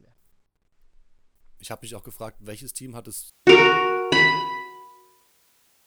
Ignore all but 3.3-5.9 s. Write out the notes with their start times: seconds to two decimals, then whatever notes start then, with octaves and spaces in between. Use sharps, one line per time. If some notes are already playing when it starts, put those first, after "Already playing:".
3.47 F#4 A#4
4.12 B5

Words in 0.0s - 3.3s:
wäre. Ich habe mich auch gefragt, welches Team hat es